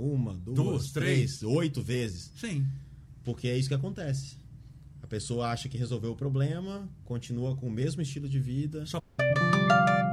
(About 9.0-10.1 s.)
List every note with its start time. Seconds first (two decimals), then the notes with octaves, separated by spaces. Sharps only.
9.19 C3 D5
9.30 D3
9.36 D5
9.41 F3
9.53 G3 D6
9.70 F5
9.87 D5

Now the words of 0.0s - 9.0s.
Uma, duas, Duas, três, oito vezes. Sim. Porque é isso que acontece. A pessoa acha que resolveu o problema, continua com o mesmo estilo de vida, Só